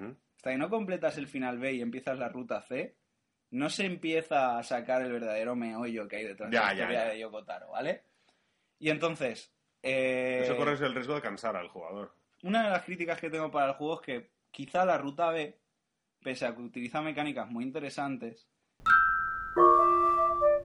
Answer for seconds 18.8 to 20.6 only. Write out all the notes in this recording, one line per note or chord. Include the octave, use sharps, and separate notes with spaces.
E6 F6 G6
F4 A#4 D#5 C#6 D6
E5
D5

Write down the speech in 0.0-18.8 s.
hasta que no completas el final B y empiezas la ruta C, no se empieza a sacar el verdadero meollo que hay detrás Ya, de la ya, historia ya. de Yoko Taro, ¿vale? Y entonces... eh, Eso corres el riesgo de cansar al jugador. una de las críticas que tengo para el juego es que quizá la ruta B, pese a que utiliza mecánicas muy interesantes,